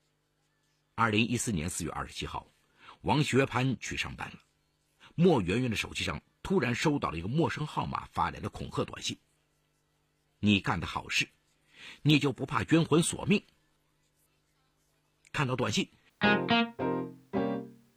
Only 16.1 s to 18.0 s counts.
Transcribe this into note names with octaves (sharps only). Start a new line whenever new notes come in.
C3 F3 G#3 C4 D#4 A#4
A#3
C3 F3 C4 D#4 A#4
C3 G3 A#3 C#4 G4